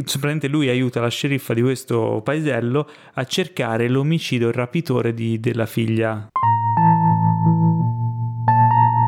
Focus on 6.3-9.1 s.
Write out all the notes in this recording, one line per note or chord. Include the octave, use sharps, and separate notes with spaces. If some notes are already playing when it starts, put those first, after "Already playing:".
C6
A2 A#5
E3 A5
A2
E3
A#2
A#2 A5
A#5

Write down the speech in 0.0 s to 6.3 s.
praticamente lui aiuta la sceriffa di questo paesello a cercare l'omicidio, il rapitore di- della figlia,